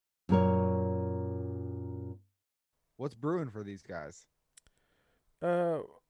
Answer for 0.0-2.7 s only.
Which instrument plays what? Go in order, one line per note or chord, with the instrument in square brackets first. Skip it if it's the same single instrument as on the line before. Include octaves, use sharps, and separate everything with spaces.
[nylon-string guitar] F#2 A#2 A#4 C#5